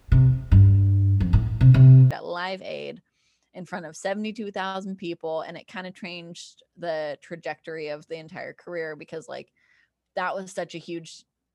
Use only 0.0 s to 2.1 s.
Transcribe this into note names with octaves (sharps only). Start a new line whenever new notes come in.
C3
G2
F2
A2
C3
C3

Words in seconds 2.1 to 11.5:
at Live Aid in front of 72,000 people. And it kind of changed the trajectory of the entire career because, like, that was such a huge